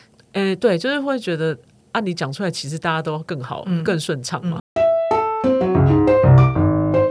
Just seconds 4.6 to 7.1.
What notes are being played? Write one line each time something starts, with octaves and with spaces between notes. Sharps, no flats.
E5
A4
C4
F#3
C#2
G#2
C5
C2
D6
G#1
C5